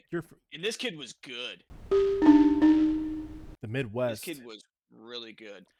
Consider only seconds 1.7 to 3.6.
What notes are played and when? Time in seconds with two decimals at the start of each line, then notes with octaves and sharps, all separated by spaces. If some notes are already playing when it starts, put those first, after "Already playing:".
1.91 G4
2.22 D#4
2.26 D4
2.62 D#4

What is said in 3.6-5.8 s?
the Midwest. This kid was really good.